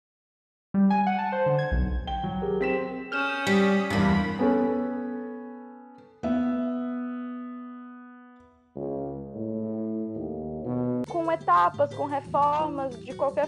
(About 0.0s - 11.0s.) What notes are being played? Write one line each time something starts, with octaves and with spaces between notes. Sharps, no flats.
G3
G#5
F#5
A5
C5
D3
G#6
B1
G5 G7
F#3
G4 G#4 A#4
C4 B6 E7
C#4 D#6 F6 G6 E7
G3 B6
E2 G2 C3 A#3 B5
B3 C#4 A4
B3 E5
C#2
A2
D#2
B2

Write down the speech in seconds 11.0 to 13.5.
com etapas, com reformas, de qualquer